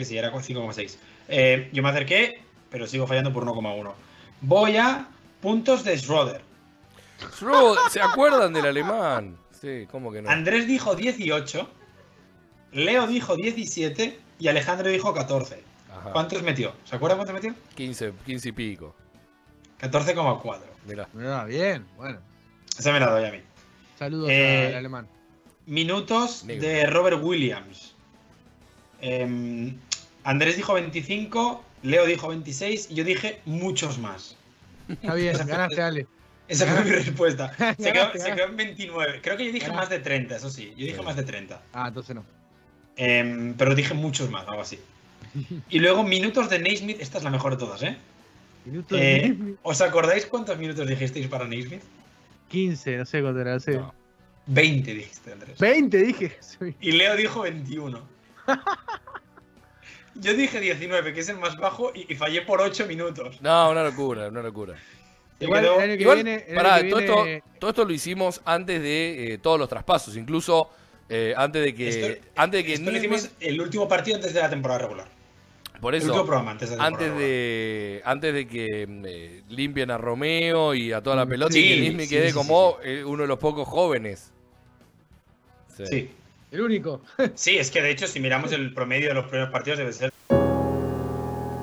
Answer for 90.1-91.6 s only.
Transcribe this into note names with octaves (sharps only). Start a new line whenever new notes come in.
E1 E2 C3 E3 G3 C#5